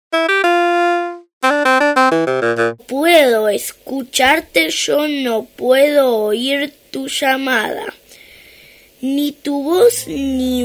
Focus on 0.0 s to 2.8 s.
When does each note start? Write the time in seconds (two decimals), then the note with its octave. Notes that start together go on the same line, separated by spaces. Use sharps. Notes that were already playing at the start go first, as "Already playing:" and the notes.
0.13 E4
0.28 G4
0.44 F4
1.43 C4
1.50 D4
1.65 C4
1.80 D4
1.96 C4
2.11 E3
2.27 C3
2.41 A#2
2.57 A#2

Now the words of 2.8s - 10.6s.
puedo escucharte, yo no puedo oír tu llamada. Ni tu voz, ni